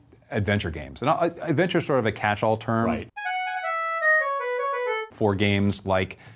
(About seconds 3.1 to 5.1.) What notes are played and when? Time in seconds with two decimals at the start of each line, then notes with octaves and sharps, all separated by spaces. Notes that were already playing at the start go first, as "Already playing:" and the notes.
3.17 G#5
3.25 F#5
3.47 G#5
3.56 F#5
3.64 E5
4.02 D#5
4.21 C#5
4.40 B4
4.59 C#5
4.73 B4
4.86 A4